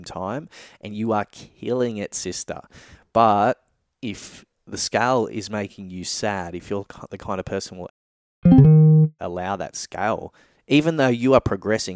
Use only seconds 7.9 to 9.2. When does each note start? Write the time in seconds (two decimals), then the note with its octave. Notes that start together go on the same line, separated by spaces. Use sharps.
8.45 F3
8.52 C4
8.58 C#3
8.64 D#3